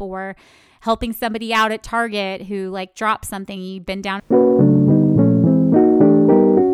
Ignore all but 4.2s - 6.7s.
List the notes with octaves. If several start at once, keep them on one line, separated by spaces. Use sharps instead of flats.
A#3 C#4 F#4 B4
C#3 F#3 A3 D4
D3 G3 B3 D#4
A#2 F3 A3 C#4
E3 G#3 C4
A#3 D#4 F#4
E3 A3 D4 G4
G3 B3 D#4 G4 A#4
C#4 F#4